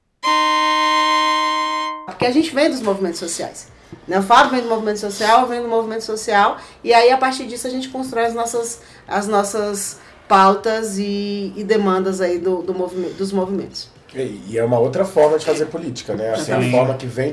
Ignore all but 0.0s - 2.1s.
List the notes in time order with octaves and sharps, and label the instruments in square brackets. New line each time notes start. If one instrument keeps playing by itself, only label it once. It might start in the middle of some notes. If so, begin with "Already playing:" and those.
[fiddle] D#4 C6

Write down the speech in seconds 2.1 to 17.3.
porque a gente vem dos movimentos sociais. Né? O Fábio vem do movimento social, eu venho do movimento social, e aí a partir disso a gente constrói as nossas, as nossas pautas e, e demandas aí do, do movimento, dos movimentos. E, é uma outra forma de fazer política, né? Assim, a forma que vem